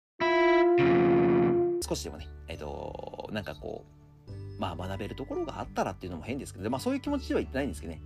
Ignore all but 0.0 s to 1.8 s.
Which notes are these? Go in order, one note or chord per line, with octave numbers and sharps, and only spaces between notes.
E4 F4
F2 C#3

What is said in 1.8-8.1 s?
少しでもね、えっ、ー、と、なんかこう、まあ学べるところがあったらっていうのも変ですけど、まあそういう気持ちでは言ってないんですけどね。